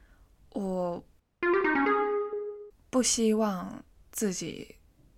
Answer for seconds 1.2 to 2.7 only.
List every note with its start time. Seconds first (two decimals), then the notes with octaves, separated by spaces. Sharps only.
1.43 F4
1.53 G4
1.64 D#4
1.75 C#4
1.86 G#4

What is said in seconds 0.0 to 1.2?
我